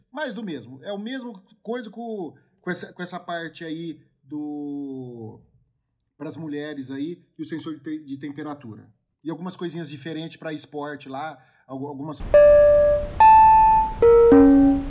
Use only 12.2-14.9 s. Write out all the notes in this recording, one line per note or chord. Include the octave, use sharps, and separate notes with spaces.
D5
A5
A#4
C#4